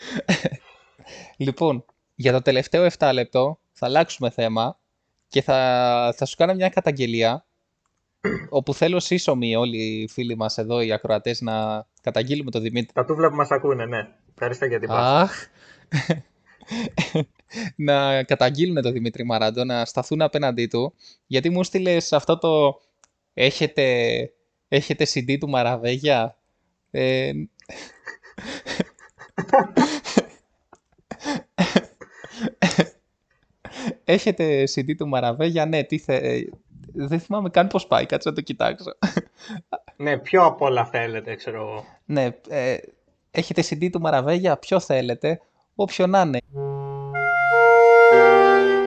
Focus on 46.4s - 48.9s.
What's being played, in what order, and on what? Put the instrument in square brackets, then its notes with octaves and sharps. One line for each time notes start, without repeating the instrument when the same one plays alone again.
[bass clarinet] C#3
[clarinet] F5
[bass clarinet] A#4
[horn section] B2 G4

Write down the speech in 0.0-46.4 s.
λοιπόν, για το τελευταίο 7 λεπτό θα αλλάξουμε θέμα και θα, θα σου κάνω μια καταγγελία όπου θέλω σύσσωμοι όλοι οι φίλοι μας εδώ, οι ακροατές, να καταγγείλουμε τον Δημήτρη. Τα τούβλα που μας ακούνε, ναι. Ευχαριστώ για την πάση. Αχ. να καταγγείλουν τον Δημήτρη Μαράντο, να σταθούν απέναντί του, γιατί μου στείλες αυτό το έχετε, έχετε CD του Μαραβέγια. Ε, έχετε CD του Μαραβέγια, ναι, τι θε... ε, δεν θυμάμαι καν πώς πάει, κάτσε να το κοιτάξω. Ναι, ποιο από όλα θέλετε, ξέρω εγώ. Ναι, ε, έχετε CD του Μαραβέγια, ποιο θέλετε, όποιο να είναι,